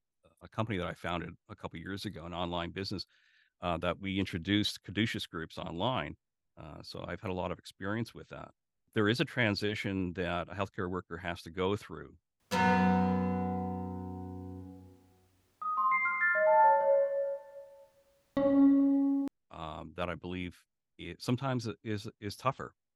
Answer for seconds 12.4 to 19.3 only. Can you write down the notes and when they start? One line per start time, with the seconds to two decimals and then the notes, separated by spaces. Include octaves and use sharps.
12.51 F#2 B3 F#5
15.62 D#6
15.77 C6
15.91 C7
16.05 F6
16.21 A6
16.35 D#5
16.47 A5
16.63 C#5
16.81 C#5
18.37 C#4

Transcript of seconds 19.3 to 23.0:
um, that I believe it sometimes is is tougher